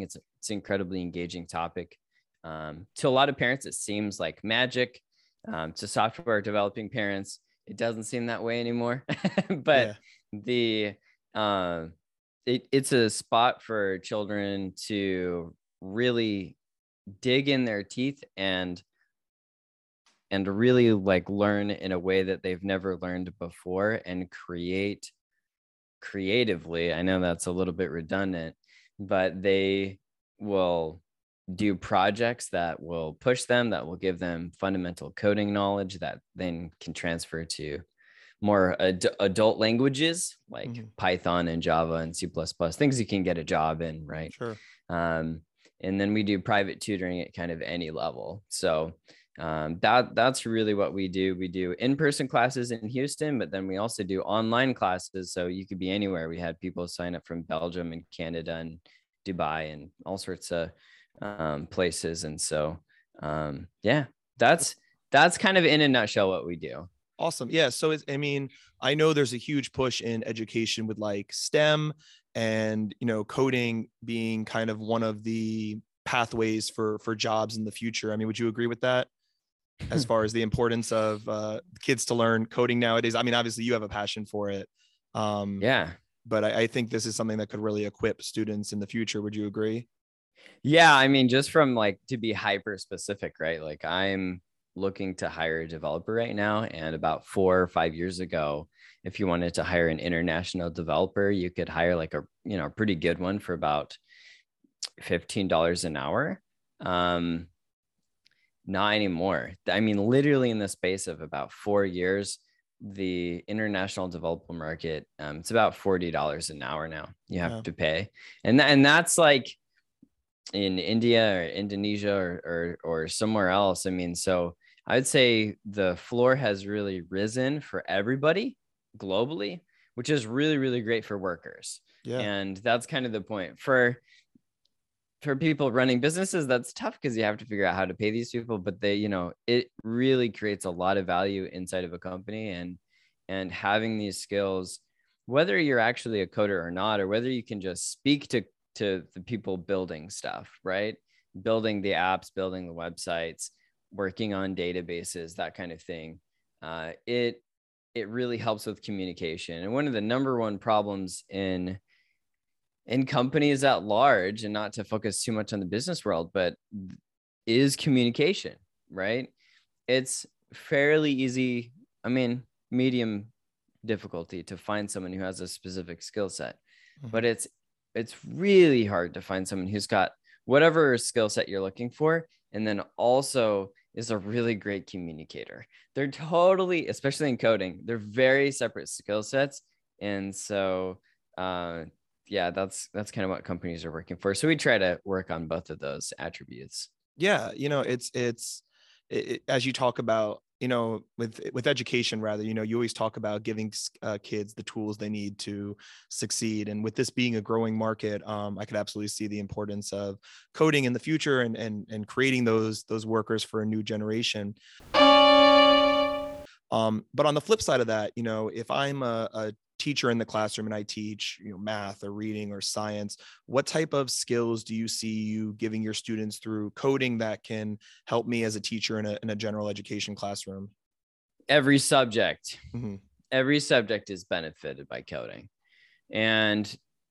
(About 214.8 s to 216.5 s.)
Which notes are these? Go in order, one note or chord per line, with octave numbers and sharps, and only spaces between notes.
C#4 D5